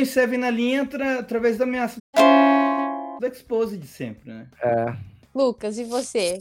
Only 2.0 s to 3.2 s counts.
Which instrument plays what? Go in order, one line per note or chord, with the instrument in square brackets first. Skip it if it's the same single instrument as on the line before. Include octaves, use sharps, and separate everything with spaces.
[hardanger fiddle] C#4 [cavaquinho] E4 F4 C5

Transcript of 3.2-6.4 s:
do Exposed sempre, né? É, Lucas, e você?